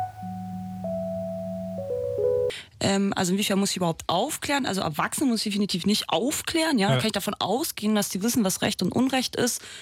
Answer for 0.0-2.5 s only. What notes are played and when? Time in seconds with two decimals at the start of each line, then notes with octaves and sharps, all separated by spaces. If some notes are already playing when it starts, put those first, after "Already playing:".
Already playing: G#2 F#5
0.22 F#3
0.53 F#3
0.84 F#3 E5
1.15 G#2
1.46 F#3
1.78 G#2 C#5
1.90 B4
2.04 G#2 C#5
2.18 G#4
2.24 B4